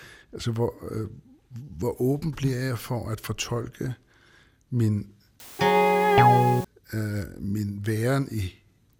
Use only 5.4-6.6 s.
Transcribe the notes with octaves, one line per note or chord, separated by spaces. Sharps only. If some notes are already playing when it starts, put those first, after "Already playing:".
F#3 G#4
B2 G#5